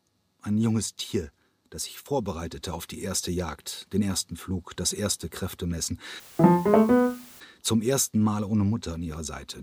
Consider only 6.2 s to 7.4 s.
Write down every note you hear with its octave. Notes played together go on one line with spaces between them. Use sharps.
E3
F3
G#3
A3
B3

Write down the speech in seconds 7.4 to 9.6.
zum ersten Mal ohne Mutter an ihrer Seite.